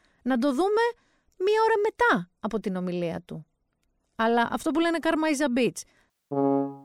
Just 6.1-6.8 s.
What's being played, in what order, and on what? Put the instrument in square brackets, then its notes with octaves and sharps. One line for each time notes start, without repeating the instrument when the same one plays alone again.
[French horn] C#3